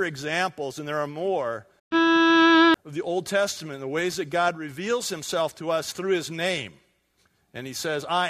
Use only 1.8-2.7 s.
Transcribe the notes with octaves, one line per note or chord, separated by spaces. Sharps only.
E4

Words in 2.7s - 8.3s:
of the Old Testament, the ways that God reveals himself to us through his name. And he says, I